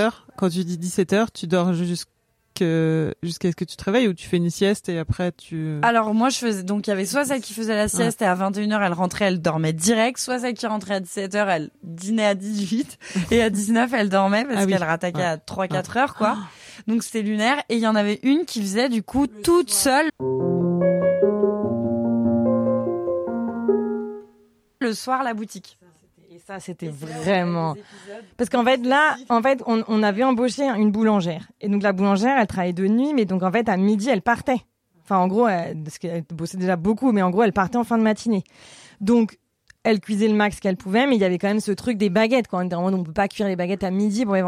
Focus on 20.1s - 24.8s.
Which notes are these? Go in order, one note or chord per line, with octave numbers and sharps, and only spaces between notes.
C3
F3
F3
C#5
C#5
G#3
G#3
A#2
A#2
A#3
A#2
C5
C5
F4
C5
A#3
A#3
G#4